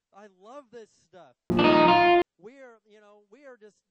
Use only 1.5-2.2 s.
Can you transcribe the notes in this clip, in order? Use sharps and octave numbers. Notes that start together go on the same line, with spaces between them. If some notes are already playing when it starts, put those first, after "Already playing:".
Already playing: A#2 F3
D4
D#4
F4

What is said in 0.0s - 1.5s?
I love this stuff.